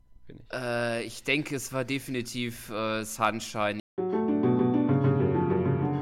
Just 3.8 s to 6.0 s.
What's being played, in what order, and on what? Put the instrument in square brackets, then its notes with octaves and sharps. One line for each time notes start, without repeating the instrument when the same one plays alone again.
[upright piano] F#3
A3
D4
B2
B2
D4
C#3
C#3
F#2
F3
F#2
C#3
D3